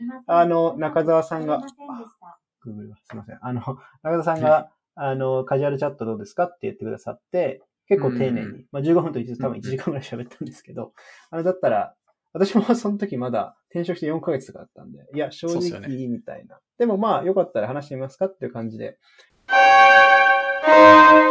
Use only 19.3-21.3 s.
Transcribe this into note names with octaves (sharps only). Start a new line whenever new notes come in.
C#5 G5
D#4 C5